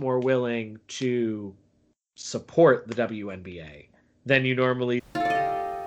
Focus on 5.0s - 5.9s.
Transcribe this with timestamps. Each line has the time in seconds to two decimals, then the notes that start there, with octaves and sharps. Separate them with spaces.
5.15 F4
5.20 A4
5.25 D5
5.30 D#5
5.35 G4